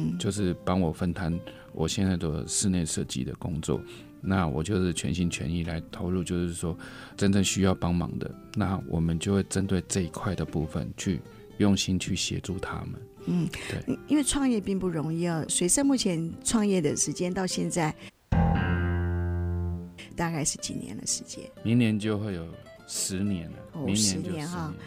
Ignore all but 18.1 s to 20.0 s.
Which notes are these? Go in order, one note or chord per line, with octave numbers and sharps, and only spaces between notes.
E1
F2